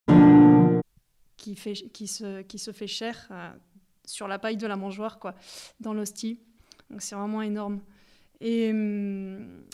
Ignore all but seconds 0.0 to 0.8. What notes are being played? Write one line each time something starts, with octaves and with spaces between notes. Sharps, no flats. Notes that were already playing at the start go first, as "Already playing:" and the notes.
B2 D3 F3 A#3 D4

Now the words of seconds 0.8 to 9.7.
qui, fait, qui, se, qui se fait chair sur la paille de la mangeoire, quoi, dans l'hostie. Donc c'est vraiment énorme. Hum,